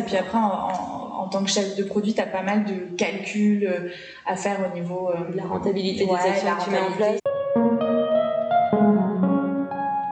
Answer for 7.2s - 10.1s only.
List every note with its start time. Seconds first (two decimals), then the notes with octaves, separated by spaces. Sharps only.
7.26 C#5
7.56 A#3
7.81 D#5
8.15 E5
8.51 F5
8.73 G#3
8.95 F#3
9.23 C#4
9.71 G#5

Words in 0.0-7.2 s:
Et puis après, en, tant que chef de produit, tu as pas mal de calculs à faire au niveau de la rentabilité des actions que tu mets en place.